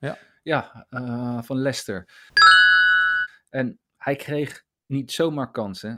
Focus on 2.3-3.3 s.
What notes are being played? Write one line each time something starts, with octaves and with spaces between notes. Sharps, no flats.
E6 F#6 G#6 F#7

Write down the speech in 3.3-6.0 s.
En hij kreeg niet zomaar kansen.